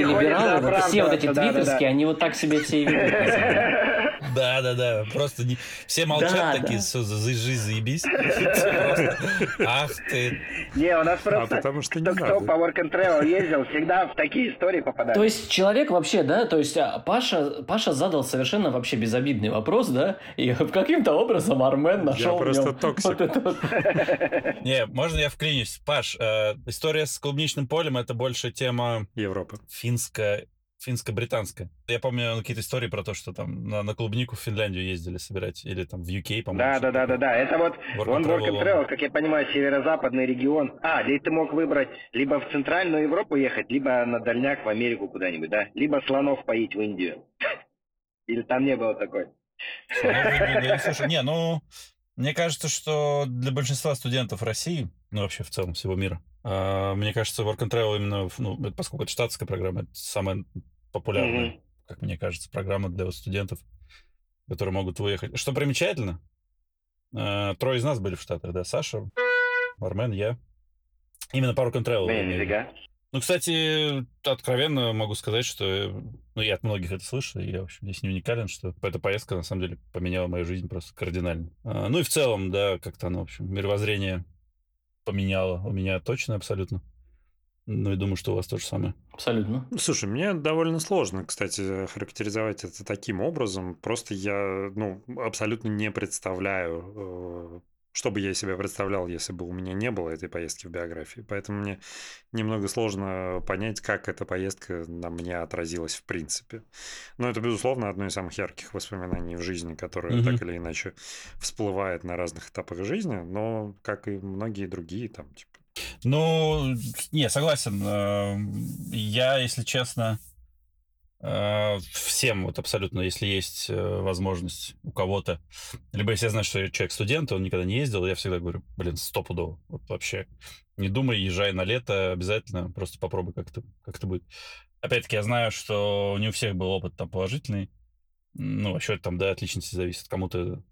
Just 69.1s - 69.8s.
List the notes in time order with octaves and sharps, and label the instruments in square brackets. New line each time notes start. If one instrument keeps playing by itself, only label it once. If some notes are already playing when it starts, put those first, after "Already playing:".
[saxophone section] B4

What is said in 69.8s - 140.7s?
Армен, я. Именно Work and Travel. Ну, кстати, откровенно могу сказать, что э, ну, я от многих это слышу, и я, в общем, здесь не уникален, что эта поездка, на самом деле, поменяла мою жизнь просто кардинально. А, ну и в целом, да, как-то она, в общем, мировоззрение поменяла у меня точно, абсолютно. Ну и думаю, что у вас то же самое. Абсолютно. Ну, Слушай, мне довольно сложно, кстати, характеризовать это таким образом. Просто я, ну, абсолютно не представляю, э, что бы я себе представлял, если бы у меня не было этой поездки в биографии. Поэтому мне немного сложно понять, как эта поездка на мне отразилась в принципе. Но это, безусловно, одно из самых ярких воспоминаний в жизни, которое Мгм. так или иначе всплывает на разных этапах жизни, но, как и многие другие, там, типа, Ну, не, согласен. Э, Я, если честно, э, всем вот абсолютно, если есть э, возможность у кого-то, либо если я знаю, что человек студент, он никогда не ездил, я всегда говорю, блин, стопудово, вот вообще. Не думай, езжай на лето обязательно, просто попробуй, как это, как это будет. Опять-таки, я знаю, что не у всех был опыт там положительный. Ну, вообще там, да, от личности зависит. Кому-то,